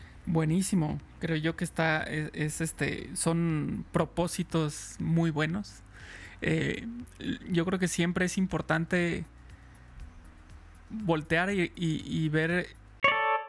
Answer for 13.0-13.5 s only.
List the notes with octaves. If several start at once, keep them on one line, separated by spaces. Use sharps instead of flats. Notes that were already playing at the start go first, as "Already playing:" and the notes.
A4 C#5 D5